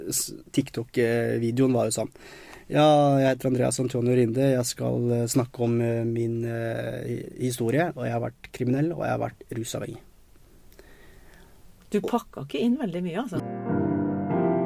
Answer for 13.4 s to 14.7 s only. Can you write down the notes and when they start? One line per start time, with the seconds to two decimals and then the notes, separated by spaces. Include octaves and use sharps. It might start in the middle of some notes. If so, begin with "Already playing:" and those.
Already playing: A#2 G3 C4
13.66 G1 G2 E3 A#3
14.29 C3 F3 A#3 E4 G4